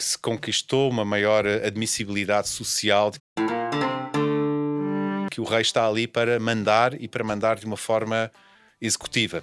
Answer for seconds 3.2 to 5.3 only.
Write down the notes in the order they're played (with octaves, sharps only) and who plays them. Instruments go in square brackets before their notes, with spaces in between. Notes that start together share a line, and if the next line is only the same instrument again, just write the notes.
[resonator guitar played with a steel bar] A2
[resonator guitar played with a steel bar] A#2 [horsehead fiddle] A#3
[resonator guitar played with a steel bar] D3
[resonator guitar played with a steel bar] C3 [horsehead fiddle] C4
[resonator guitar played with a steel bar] D3 [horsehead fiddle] A3
[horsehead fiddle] G3